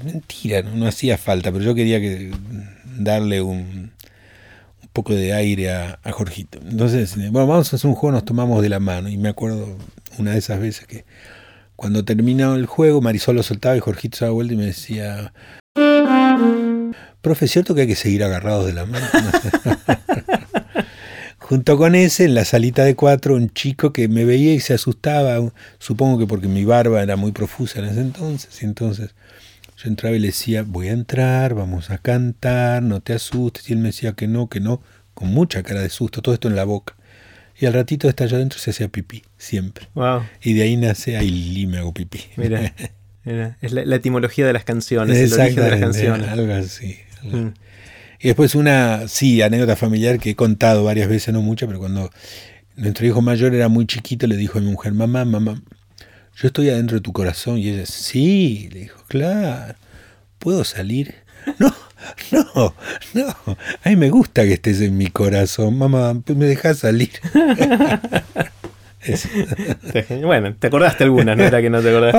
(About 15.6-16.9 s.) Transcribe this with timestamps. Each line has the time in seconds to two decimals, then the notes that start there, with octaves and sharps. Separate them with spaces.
15.77 D4
16.08 C4
16.40 A#3